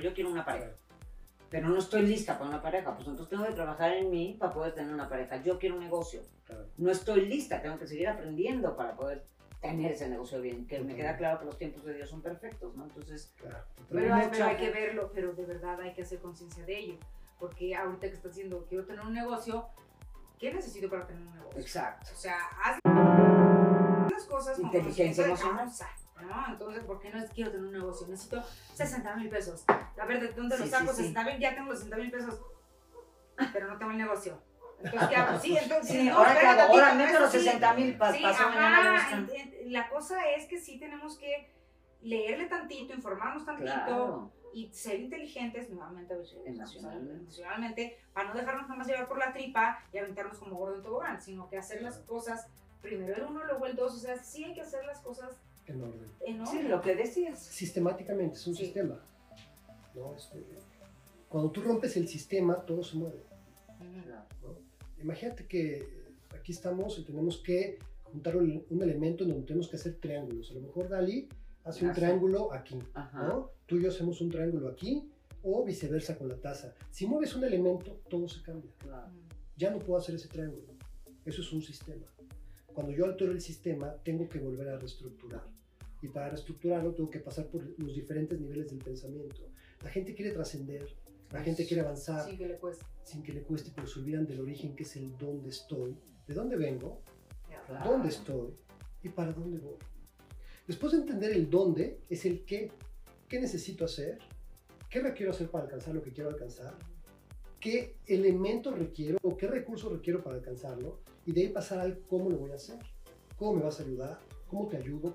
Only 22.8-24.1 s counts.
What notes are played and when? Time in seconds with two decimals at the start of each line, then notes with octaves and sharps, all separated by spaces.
22.85 E3 F#3
22.95 F3 G3
23.06 F3 G3
23.17 F#3 G#3
23.38 F3 G3